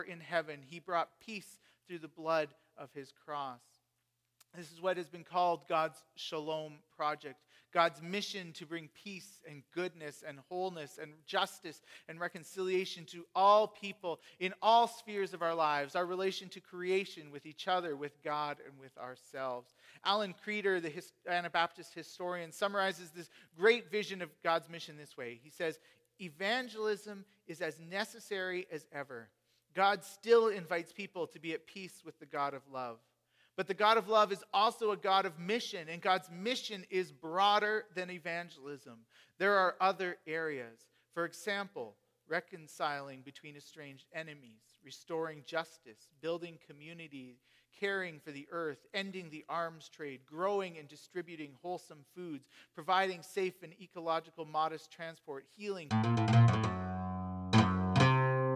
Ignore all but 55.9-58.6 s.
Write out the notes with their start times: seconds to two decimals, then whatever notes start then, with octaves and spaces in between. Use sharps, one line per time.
55.91 A2
56.04 A#2
56.17 A2
56.28 A2
56.33 A#2
56.48 F#2
56.53 A2
56.64 F#2
57.53 A2
57.58 F#2
57.96 C#3
58.00 C3